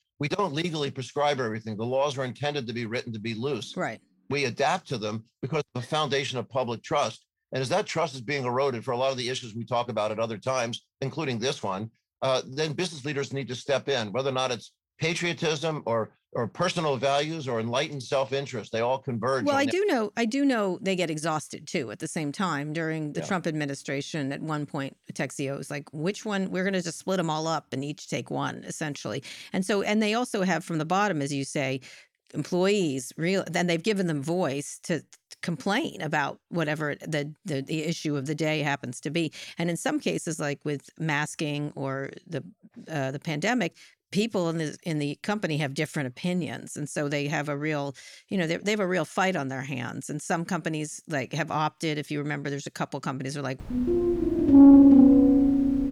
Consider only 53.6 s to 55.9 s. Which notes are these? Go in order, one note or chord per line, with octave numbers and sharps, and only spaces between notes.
B3
F4
E4
D#4
D4
C#4
C4
C4
B3